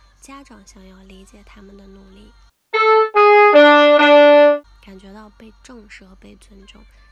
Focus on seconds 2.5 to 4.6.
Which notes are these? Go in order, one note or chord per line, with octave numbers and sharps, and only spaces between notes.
A4
G#4
D4
D4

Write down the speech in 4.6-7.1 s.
感觉到被重视和被尊重，